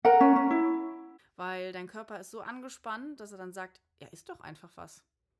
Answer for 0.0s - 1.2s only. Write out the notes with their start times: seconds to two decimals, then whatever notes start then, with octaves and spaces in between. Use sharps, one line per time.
0.05 A#4 F#5 A#5
0.21 C#4
0.36 C#4
0.51 E4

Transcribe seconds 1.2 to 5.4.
weil dein Körper ist so angespannt, dass er dann sagt, ja, isst doch einfach was.